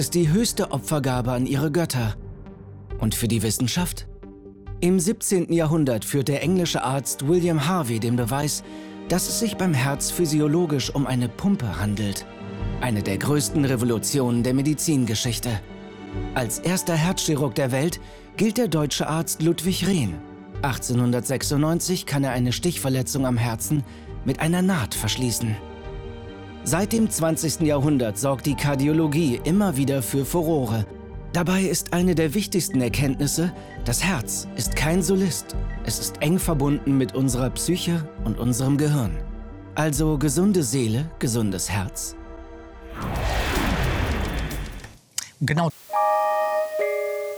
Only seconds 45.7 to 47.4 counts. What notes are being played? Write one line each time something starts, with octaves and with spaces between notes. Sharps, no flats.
D#5 G#5 A#5 D6
G#4 D5 C7